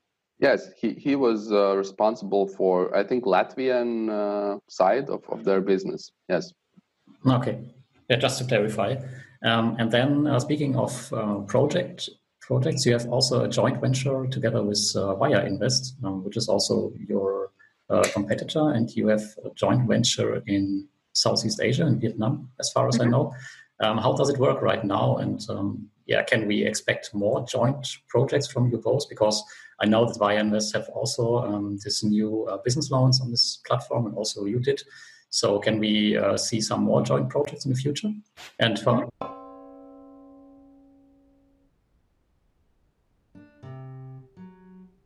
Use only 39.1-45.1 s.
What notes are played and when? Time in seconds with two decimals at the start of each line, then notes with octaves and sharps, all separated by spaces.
39.21 C#4 B4 C#5 E5 G5 C6
43.35 D4
43.63 C3
44.37 F#3